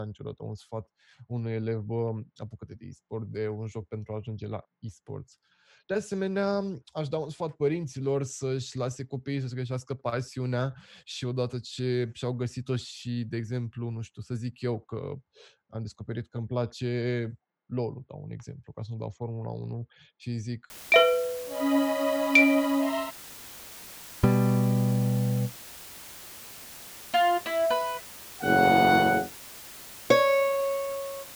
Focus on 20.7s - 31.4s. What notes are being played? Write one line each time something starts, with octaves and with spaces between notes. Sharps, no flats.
B4 E5 D7
C#4 D#5 B5
D7
E5 A#5 C6
B2 G3
F4
E4
B4
F#1 E2 A2 C#3 F#5
C#5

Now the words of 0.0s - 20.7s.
niciodată un sfat unui elev, bă, apucă-te de e-sport, de un joc pentru a ajunge la e-sports. De asemenea, aș da un sfat părinților să-și lase copiii să-și găsească pasiunea și odată ce și-au găsit-o și, de exemplu, nu știu, să zic eu că am descoperit că îmi place LOL-ul, dau un exemplu, ca să nu dau Formula 1 și zic